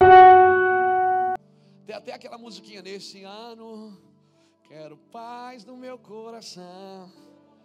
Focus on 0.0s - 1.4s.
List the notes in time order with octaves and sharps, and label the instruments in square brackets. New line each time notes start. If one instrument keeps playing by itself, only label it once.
[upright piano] F#4 F#5